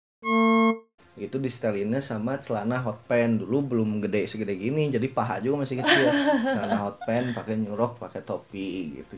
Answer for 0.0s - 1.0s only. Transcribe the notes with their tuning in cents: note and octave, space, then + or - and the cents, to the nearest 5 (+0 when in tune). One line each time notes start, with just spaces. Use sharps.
A3 +45 C#6 -40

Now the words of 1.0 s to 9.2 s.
itu di setelinnya sama celana hot pants dulu belum gede segede gini jadi paha juga masih kecil. Celana hot pants pakai nyurok pakai topi gitu.